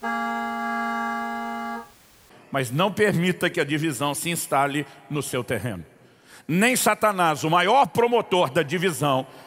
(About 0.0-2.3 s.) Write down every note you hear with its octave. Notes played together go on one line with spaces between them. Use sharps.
A#3 G#4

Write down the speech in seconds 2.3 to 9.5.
mas não permita que a divisão se instale no seu terreno. Nem Satanás, o maior promotor da divisão,